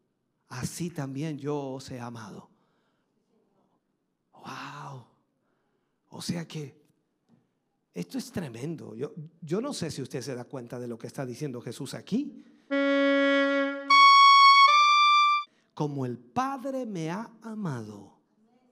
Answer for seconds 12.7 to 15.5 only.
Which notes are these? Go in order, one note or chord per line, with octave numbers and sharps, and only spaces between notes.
C#4
C#6
D6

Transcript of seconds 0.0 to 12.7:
así también yo os he amado. Wow. O sea que esto es tremendo. Yo, yo no sé si usted se da cuenta de lo que está diciendo Jesús aquí.